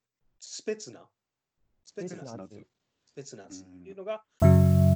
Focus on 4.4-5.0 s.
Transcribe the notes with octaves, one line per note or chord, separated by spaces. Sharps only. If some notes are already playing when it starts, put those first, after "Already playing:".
F#2 C#3 F#3 E5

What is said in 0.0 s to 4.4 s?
スペツナスペツナススペツナズスっていうのが、